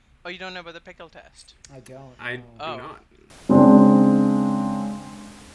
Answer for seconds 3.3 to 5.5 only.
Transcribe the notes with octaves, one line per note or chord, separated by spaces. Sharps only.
C#3 G#3 C4 D4